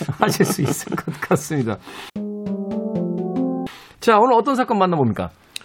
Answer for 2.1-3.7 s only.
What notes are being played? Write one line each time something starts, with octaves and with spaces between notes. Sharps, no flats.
G#3
G3
A3
F3
F#4
C4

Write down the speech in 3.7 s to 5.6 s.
자 오늘 어떤 사건 만나봅니까?